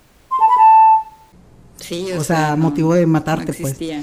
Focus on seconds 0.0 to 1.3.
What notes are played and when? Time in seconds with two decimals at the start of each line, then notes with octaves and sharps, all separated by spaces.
0.31 C6
0.40 A5
0.49 B5
0.58 A5